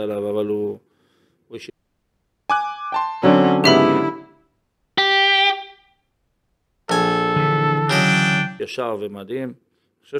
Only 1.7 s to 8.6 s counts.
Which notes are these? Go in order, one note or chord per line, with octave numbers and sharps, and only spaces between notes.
G#5 D6 F#6
G5 A5 C6
D3 F#3 C4 C#4
G#2 C#3 B3 E4 G4 E5 B5
G4
A#1 A4 G#5
D3 E3
C#3 F#3 D4 D#5 G5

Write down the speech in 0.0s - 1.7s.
עליו, אבל הוא, איש